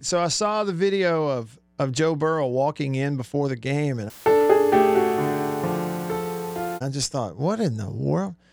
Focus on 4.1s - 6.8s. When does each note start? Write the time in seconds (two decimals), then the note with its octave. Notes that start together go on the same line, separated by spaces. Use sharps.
4.26 D4 A4
4.50 G#4
4.72 A3 G4
4.95 F#4
5.18 D3
5.63 F3
6.10 A4
6.56 F4